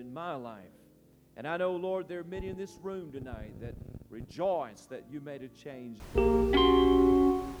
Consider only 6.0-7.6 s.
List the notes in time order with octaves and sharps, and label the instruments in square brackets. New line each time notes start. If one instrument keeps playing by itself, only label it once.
[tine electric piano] A#1 G4 [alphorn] A#3
[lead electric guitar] C#4 C6 [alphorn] F#4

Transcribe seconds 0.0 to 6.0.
in my life. And I know, Lord, there are many in this room tonight that rejoice that you made a change